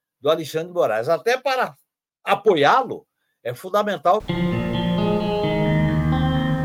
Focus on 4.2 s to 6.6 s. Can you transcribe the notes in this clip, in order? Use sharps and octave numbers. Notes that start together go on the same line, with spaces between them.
F3
A#2
F3
G#3
G#3
D#3
D#2
D#2
C4
D#2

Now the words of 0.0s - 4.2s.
do Alexandre Moraes. Até para apoiá-lo, é fundamental